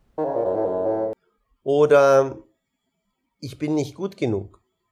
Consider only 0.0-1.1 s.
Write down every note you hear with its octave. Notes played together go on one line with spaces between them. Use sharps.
D#3
C#3
A#2
F#2
A2
F#2
A2